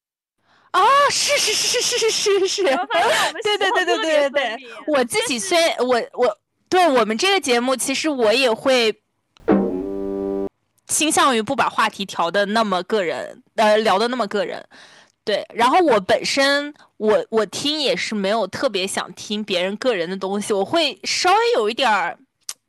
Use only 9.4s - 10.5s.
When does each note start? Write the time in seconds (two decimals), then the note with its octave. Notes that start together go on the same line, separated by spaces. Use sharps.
9.48 G3 C4 D#4 F#4 A4
9.59 A#2
9.71 F#2
9.81 G2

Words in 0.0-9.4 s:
啊，是是是是是是是，对对对对对对对，我自己虽我我对我们这个节目，其实我也会